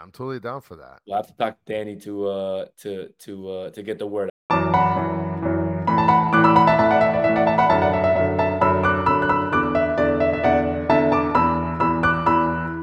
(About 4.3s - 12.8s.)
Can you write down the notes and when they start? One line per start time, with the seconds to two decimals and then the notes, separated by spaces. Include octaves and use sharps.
4.50 F#2 E3 A5 D6
4.74 F#5 B5
4.96 F#2 E3
5.42 F#2 E3
5.87 A2 E3 B5
5.98 A5
6.08 F#5 B5
6.33 A2 E3 D6 F#6
6.44 B5 E6
6.55 F#5 B5
6.67 E5 A5
6.79 A2 E3 E5 A5
6.91 D5 F#5
7.01 E5
7.13 D5
7.24 A2 E3 E5
7.36 D5 F#5
7.47 E5 A5
7.58 F#5 B5
7.69 F#2 D3 E5 A5
7.82 D5 F#5
7.93 E5
8.04 E5
8.15 F#2 E5
8.19 D3
8.39 E5 A5
8.61 F#2 D3 B5 E6
8.83 D6 F#6
9.06 F#2 D3 B5 E6
9.22 F#6
9.29 B5 E6
9.52 E2 D3 D6 F#6
9.75 E5
9.98 E2 D3 D5
10.20 E5
10.33 E5
10.44 E2 D3 D5 F#5
10.89 E2 D3 E5 A5
11.12 A5 D6
11.35 E2 E3 B5 E6
11.80 E2 E3 B5 E6
12.03 D6 F#6
12.26 E2 E3 B5 E6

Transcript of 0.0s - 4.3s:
I'm totally down for that. We'll have to talk to Danny to uh to to uh to get the word